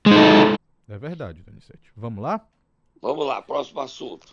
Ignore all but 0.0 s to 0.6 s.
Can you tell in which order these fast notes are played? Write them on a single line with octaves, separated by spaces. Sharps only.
G#3 D#4 A4